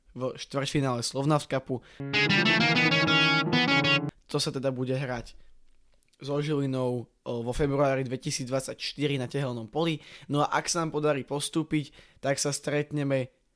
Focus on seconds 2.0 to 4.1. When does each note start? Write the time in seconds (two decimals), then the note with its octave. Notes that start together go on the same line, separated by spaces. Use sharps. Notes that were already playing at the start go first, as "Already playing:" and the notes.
Already playing: C#3
2.14 D3 G#3
2.26 E3 G3
2.37 F3
2.45 E3 A3
2.60 D#3 A#3
2.69 E3
2.75 D#3 B3
2.85 E3
2.91 D#3 C#4
3.02 E3
3.07 D#3 C#4
3.46 F3
3.53 E3 B3
3.68 C#3 C#4
3.76 D3
3.84 C#4